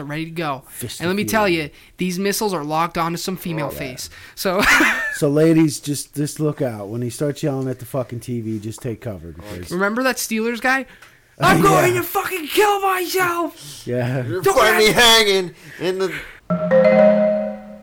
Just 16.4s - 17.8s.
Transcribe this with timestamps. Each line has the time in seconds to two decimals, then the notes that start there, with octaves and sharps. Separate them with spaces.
16.50 F3
16.71 G#3 C5
16.85 D#5
16.92 G#3
16.99 C#5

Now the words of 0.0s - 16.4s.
are ready to go. Fist and let me tell you, these missiles are locked onto some female Oh, face. So So, ladies, just just look out when he starts yelling at the fucking TV. Just take cover because remember that Steelers guy? I'm Yeah. going to fucking kill myself. yeah, You're Don't find me hanging in the